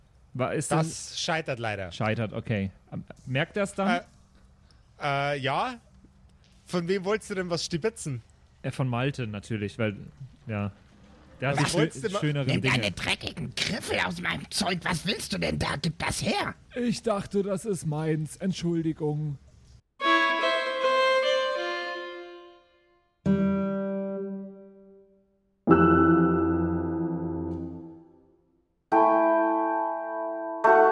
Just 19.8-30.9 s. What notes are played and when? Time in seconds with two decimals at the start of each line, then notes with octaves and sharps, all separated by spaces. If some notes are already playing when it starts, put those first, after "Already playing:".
20.01 E4 C#5
20.40 C5 E5
20.80 C5
21.24 D5
21.57 F4
23.26 G3
25.67 F2 E3 G4 E6 F#6
28.92 A3 E4 G5 G#5
30.64 A3 F#4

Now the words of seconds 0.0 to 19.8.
War, ist das Das scheitert leider. scheitert, okay. Merkt er es dann? Äh, äh, ja. Von wem wolltest du denn was stibitzen? Äh, von Malte natürlich, weil, ja. Der hat Was die wolltest du schö schöneren Nimm Dinge. deine dreckigen Griffel aus meinem Zeug. Was willst du denn da? Gib das her. Ich dachte, das ist meins. Entschuldigung.